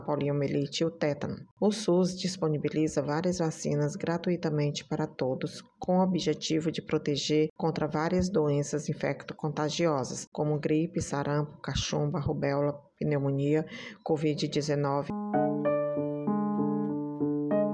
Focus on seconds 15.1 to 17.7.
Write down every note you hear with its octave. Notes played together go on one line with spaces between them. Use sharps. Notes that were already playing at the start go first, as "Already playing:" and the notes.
Already playing: G#3
D3 D#5 F#5
D4 D5
D3
G#3
D3
D4
D3
G#3 D#5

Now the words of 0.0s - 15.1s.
poliomielite e o tétano. O SUS disponibiliza várias vacinas gratuitamente para todos, com o objetivo de proteger contra várias doenças infecto-contagiosas, como gripe, sarampo, cachumba, rubéola, pneumonia, Covid-19,